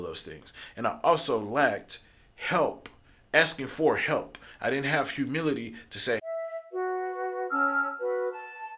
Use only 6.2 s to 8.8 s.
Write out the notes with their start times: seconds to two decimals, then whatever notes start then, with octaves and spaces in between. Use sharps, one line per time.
6.22 E5
6.72 F#4 B4
7.51 C#4 A5 E6 F6
8.00 F#4 B4
8.32 A5